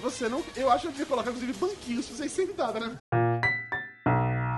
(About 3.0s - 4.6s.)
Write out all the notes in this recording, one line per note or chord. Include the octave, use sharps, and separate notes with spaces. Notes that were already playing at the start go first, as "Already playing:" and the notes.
A#2
B6
A6
B1